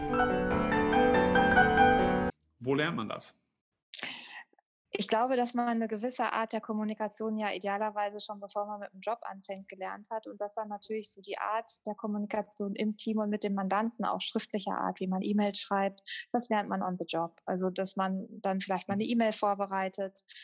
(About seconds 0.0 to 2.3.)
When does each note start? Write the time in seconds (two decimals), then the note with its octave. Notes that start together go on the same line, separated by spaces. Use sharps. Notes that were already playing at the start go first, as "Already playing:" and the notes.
Already playing: D3 G5 G6
0.08 B3
0.13 E6
0.19 F#5 F#6
0.30 F#3
0.51 D2
0.72 D3 A5 A6
0.93 B3 G5 G6
1.14 F#3 A5 A6
1.35 D2 G5 G6
1.51 G6
1.56 D3 F#5 F#6
1.77 B3 G5 G6
1.99 F#3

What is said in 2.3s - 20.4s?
Wo lernt man das? Ich glaube, dass man eine gewisse Art der Kommunikation ja idealerweise schon bevor man mit dem Job anfängt gelernt hat und dass dann natürlich so die Art der Kommunikation im Team und mit dem Mandanten auch schriftlicher Art, wie man E-Mails schreibt, das lernt man on the job. Also dass man dann vielleicht mal eine E-Mail vorbereitet,